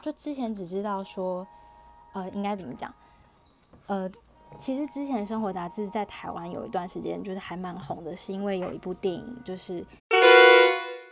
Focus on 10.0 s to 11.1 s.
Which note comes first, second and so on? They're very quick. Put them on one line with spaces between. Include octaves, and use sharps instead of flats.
A#4 F#4 B4 F4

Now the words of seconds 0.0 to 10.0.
就之前只知道说，呃，应该怎么讲？呃，其实之前《生活杂志》在台湾有一段时间就是还蛮红的，是因为有一部电影就是